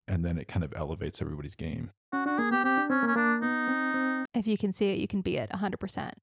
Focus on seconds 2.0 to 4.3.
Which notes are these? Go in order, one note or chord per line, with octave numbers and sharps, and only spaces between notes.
C#4 F#4
D4 F#4
A#3 G#4
B3 G4
C4 G4
D4
C4 C#4
A#3
C#4
A#3 D4
B3 D#4
C4
C4